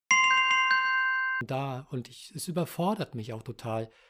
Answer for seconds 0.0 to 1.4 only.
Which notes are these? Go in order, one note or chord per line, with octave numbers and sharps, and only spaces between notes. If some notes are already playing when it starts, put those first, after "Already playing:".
C6 C7 F7
C7 F7
G6
C7 F7
C6 C7 F7
G6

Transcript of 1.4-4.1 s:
da und ich, es überfordert mich auch total.